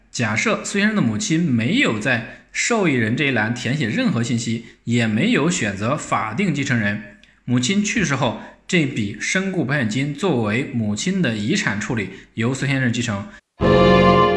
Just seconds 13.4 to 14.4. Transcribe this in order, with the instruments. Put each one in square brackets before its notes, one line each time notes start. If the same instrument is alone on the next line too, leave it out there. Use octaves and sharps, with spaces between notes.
[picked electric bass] F1 F#3 A#3 [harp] E4 G#4 C5 [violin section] F4 D5